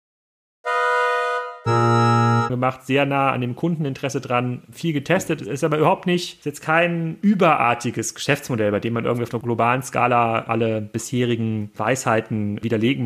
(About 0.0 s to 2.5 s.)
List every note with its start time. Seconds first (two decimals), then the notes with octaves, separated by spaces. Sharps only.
0.66 B4 D#5 F5
1.66 A#2 G#4 A#4 E6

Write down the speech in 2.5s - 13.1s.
gemacht, sehr nah an dem Kundeninteresse dran, viel getestet, ist aber überhaupt nicht, ist jetzt kein überartiges Geschäftsmodell, bei dem man irgendwie auf einer globalen Skala alle bisherigen Weisheiten widerlegen